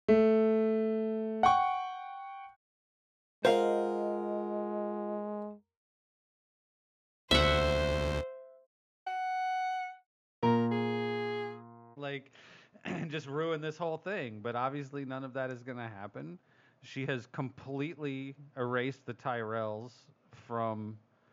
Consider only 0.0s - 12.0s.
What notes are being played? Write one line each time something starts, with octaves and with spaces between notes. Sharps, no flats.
A3
F#5 G5 C#6
G#3 F4 A#4 C5 D#5 F5 F#5
D2 C5 E5 F#5
F#5
A#2 A#4
G#4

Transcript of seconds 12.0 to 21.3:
Like, and just ruin this whole thing. But obviously, none of that is going to happen. She has completely erased the Tyrells from